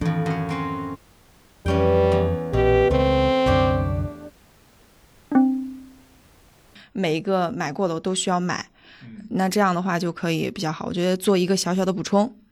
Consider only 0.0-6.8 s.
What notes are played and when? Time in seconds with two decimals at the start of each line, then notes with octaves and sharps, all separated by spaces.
0.01 F2 A2 D#3 E3 D4
0.26 F#2 C#5
0.49 F#3 C4 C#4
1.66 F2 E3 G3 C#4 G5
2.12 E2
2.53 A#1 B2 G4
2.91 C#2 A3 C4
3.46 C2 F#2 D3 D4 G4 C#5
5.32 C4 D4